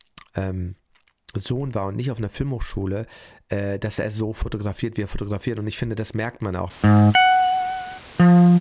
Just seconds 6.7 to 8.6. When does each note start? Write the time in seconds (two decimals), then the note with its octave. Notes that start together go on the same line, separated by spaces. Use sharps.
6.84 G#2
7.15 F#5
8.20 F3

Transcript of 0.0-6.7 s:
ähm, Sohn war und nicht auf einer Filmhochschule, äh, dass er so fotografiert, wie er fotografiert. Und ich finde, das merkt man auch.